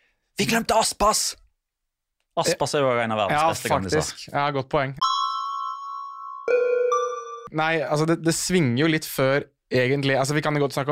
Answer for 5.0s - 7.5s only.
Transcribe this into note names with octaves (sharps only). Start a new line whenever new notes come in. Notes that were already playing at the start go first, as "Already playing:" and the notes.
C6 C#6 E6
A#4 B4
D6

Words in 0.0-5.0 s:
Vi glemte Aspas! Aspas er jo en av verdens ja, beste kandidater. faktisk. Ja, godt poeng.